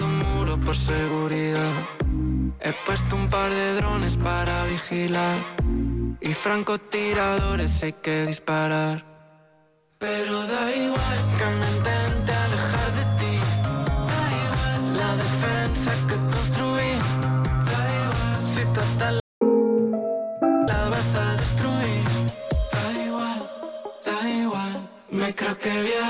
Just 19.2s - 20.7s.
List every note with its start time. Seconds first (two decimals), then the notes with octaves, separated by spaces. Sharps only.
19.41 A3 C4 G#4 A#4
19.93 E5
20.42 C#4 E4 E5 G5 E6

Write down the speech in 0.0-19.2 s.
un muro por seguridad. He puesto un par de drones para vigilar. Y francotiradores hay que disparar. Pero da igual que me intente alejar de ti. Da igual la defensa que construí. Da igual si total